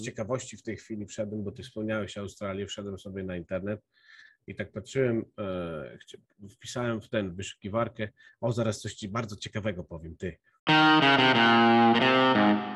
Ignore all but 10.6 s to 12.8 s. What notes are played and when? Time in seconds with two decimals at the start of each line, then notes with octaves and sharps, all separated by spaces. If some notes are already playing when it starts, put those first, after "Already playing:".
10.69 D#3
11.02 C#3
11.18 C3
11.35 A#2
11.95 A#2
12.01 C3
12.35 G#2